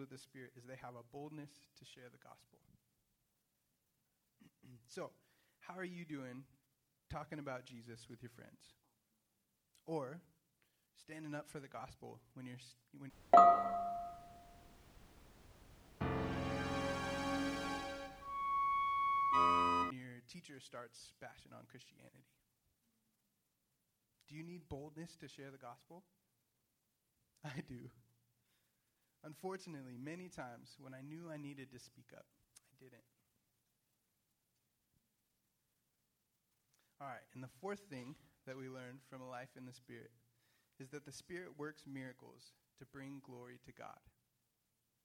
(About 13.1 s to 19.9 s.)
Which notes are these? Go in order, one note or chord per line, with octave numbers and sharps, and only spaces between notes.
F5 D#6
F1 C2 F2 C#4 C#5 G5
C#6
F2 B5 D#6